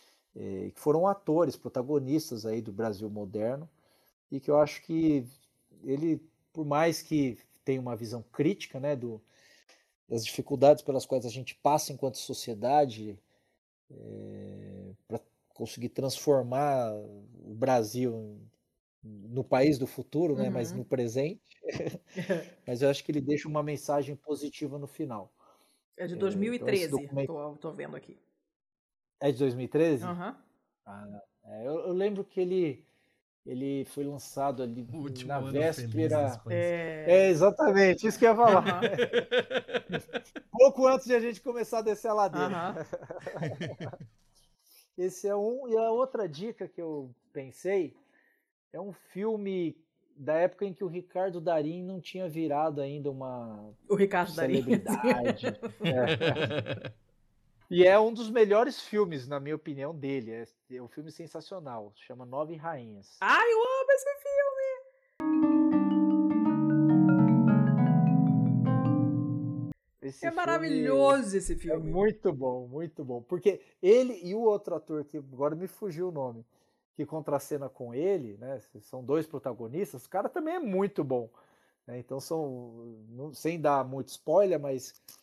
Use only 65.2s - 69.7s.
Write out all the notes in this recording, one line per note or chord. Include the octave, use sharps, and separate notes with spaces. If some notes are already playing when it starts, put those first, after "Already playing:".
Already playing: C#4 D#4
C4
D4
C4
G3 D4
D#4
D#4
A3 D4
D3 D#4
D3
F#3 A#3
C#3
A3
A#3
C#3 G#3
E3
B3
E3
C4
B2
B2
A#2 C4
D4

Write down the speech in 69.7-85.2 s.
Esse É filme maravilhoso esse É filme. muito bom, muito bom. Porque ele e o outro ator, que agora me fugiu o nome, que contracena com ele, né? São dois protagonistas, o cara também é muito bom. né? Então são, não- sem dar muito spoiler, mas